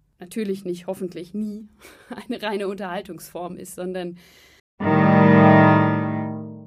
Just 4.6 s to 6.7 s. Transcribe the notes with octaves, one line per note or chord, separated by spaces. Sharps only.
A2 D#3 G3